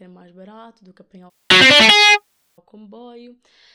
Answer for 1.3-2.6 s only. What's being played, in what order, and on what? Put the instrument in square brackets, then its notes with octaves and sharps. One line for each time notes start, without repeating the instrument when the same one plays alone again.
[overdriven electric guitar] F#3
C4
D4
A3
G#4